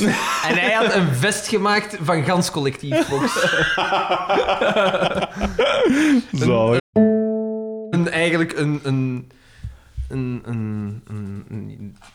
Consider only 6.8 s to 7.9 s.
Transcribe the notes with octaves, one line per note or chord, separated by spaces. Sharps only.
A3